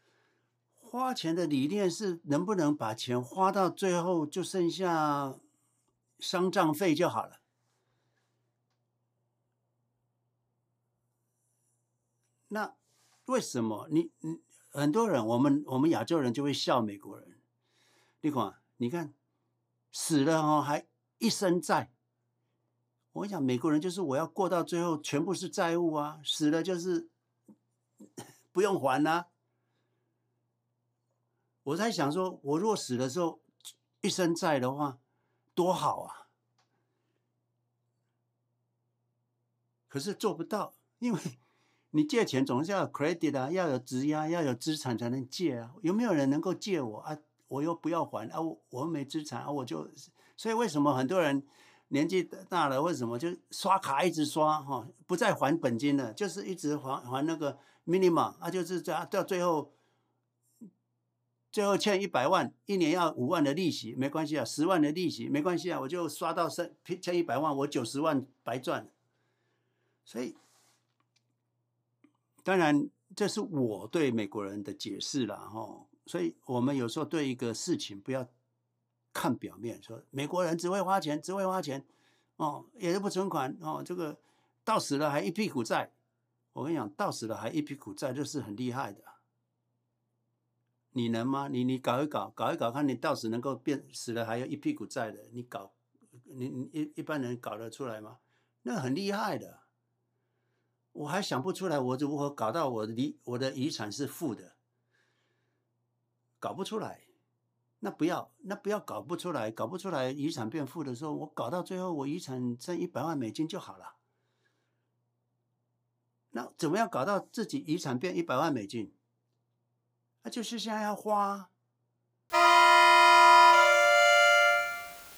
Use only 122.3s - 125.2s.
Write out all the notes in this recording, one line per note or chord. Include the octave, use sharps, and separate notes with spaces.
F4 D#5 B5
D5 F5